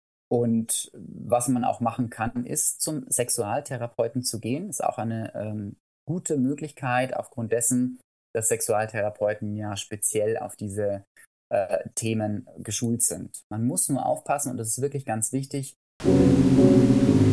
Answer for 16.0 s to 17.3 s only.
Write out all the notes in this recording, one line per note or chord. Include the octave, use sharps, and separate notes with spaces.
F1 F2 C#3 F#3 B3
B1 B2 G#3 C#4 F#4
G#1 G#2 D#3